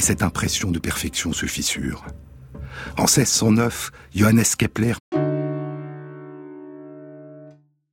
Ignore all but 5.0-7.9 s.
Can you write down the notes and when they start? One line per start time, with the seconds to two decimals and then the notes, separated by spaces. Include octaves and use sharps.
5.12 D3 D#4 F#4